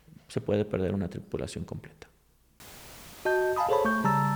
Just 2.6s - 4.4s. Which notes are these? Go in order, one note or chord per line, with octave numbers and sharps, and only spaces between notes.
F#4 D#5 A5 G6
F5 G#5 A5 B5 D#6
G#4 A4 C5 C#5 A5 B5
A3 C#6 G6
C#3 G3 A5 A#5 E6 A6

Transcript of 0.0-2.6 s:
se puede perder una tripulación completa.